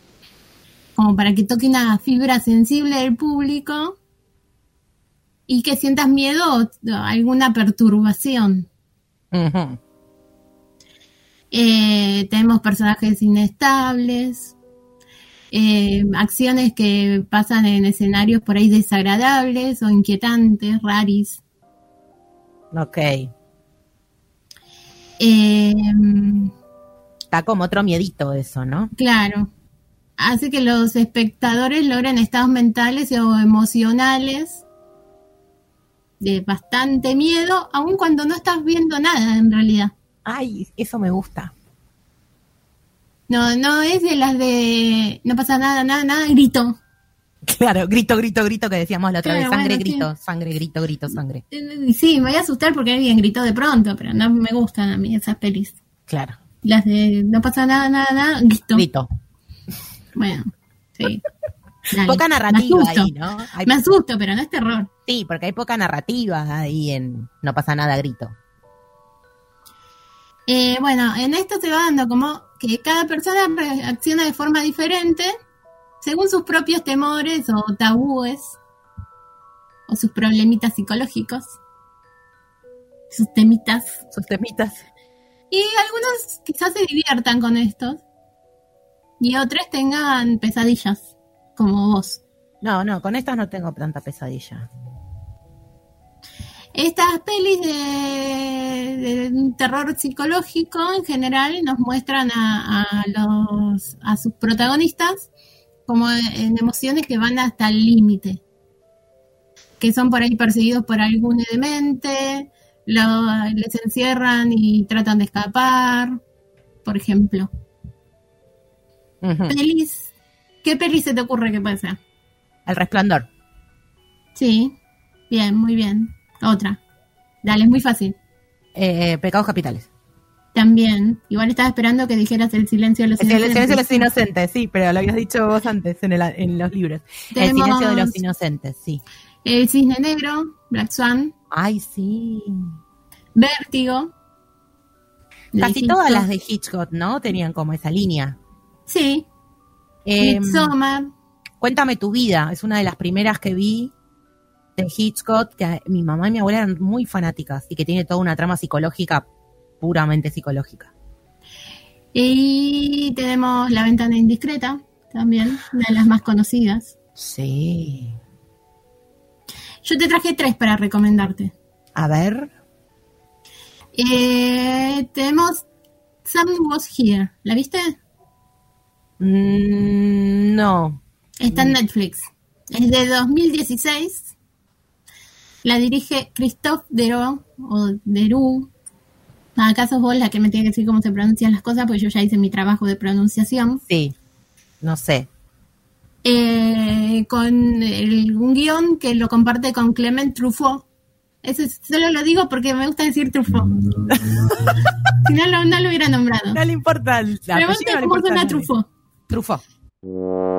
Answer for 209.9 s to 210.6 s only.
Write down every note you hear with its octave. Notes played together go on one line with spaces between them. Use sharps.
F#2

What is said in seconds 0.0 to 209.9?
como para que toque una fibra sensible del público y que sientas miedo o alguna perturbación. Eh, tenemos personajes inestables, eh, acciones que pasan en escenarios por ahí desagradables o inquietantes, raris. Ok. Eh, Está como otro miedito eso, ¿no? claro, hace que los espectadores logren estados mentales o emocionales de bastante miedo, aun cuando no estás viendo nada en realidad. Ay, eso me gusta. No, no es de las de no pasa nada, nada, nada, grito. Claro, grito, grito, grito que decíamos la otra Claro, vez. Sangre, bueno, sí. grito, sangre, grito, grito, sangre. Sí, me voy a asustar porque alguien gritó de pronto, pero no me gustan a mí esas pelis. Claro, Las de no pasa nada, nada, nada, grito. grito. Bueno, sí. Dale. Poca narrativa ahí, ¿no? Hay- Me asusto, pero no es terror. sí, porque hay poca narrativa ahí en No pasa nada, grito. Eh, bueno, en esto se va dando como que cada persona reacciona de forma diferente según sus propios temores o tabúes o sus problemitas psicológicos, sus temitas. Sus temitas. Y algunos quizás se diviertan con estos y otros tengan pesadillas, como vos. No, no, con estas no tengo tanta pesadilla. Estas pelis de, de terror psicológico en general nos muestran a, a los a sus protagonistas como en emociones que van hasta el límite, que son por ahí perseguidos por algún demente, lo- les encierran y tratan de escapar, por ejemplo. Pelis, ¿qué peli se te ocurre que puede ser? El resplandor. Sí, bien, muy bien. Otra. Dale, es muy fácil. Eh, pecados capitales. También. Igual estaba esperando que dijeras el silencio de los El silencio de inocentes. los inocentes, sí, pero lo habías dicho vos antes en, el- en los libros. El silencio de los inocentes, sí. El cisne negro, Black Swan, Ay, sí. Vértigo. Casi todas las de Hitchcock, ¿no? Tenían como esa línea. Sí. Eh, Midsommar. Cuéntame tu vida, es una de las primeras que vi de Hitchcock, que mi mamá y mi abuela eran muy fanáticas y que tiene toda una trama psicológica, puramente psicológica. Y tenemos La ventana indiscreta, también, una de las más conocidas. Sí. Yo te traje tres para recomendarte. A ver. Eh, tenemos Sam Was Here. ¿La viste? Mm, no. Está en Netflix. Es de 2016. La dirige Christophe Deroux o Deroux. Acá sos vos la que me tiene que decir cómo se pronuncian las cosas, porque yo ya hice mi trabajo de pronunciación. Sí. No sé. Eh, con el- un guion que lo comparte con Clement Truffaut. Eso es- solo lo digo porque me gusta decir Truffaut. Si no, lo- no lo hubiera nombrado. No le importa no le cómo suena. Truffaut. Truffaut.